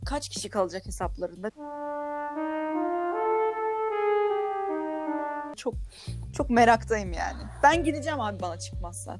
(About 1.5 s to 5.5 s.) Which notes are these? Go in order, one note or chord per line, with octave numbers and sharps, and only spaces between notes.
D4
D#4
F4
A4
A4
G#4
G4
D#4
D4